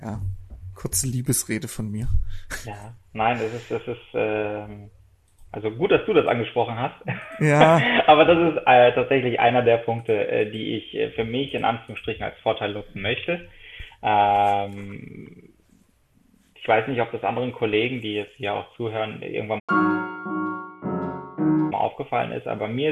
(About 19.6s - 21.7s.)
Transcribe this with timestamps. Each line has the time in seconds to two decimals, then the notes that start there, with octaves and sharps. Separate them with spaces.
19.69 G#2 F#3 C#6 F6
20.25 G#2 F#3
20.82 F2 C#3 F#3
21.38 D#2 D#3 F#3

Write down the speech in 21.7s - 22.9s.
mal aufgefallen ist, aber mir